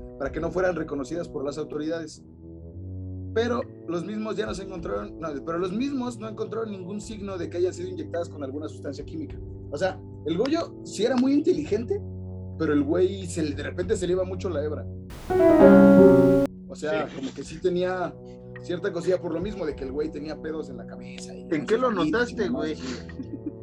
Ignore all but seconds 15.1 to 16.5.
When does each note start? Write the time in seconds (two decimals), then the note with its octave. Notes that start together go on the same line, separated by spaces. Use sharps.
15.30 F#4
15.39 E4
15.49 D#4
15.59 C2 C#4
15.97 C3 F#3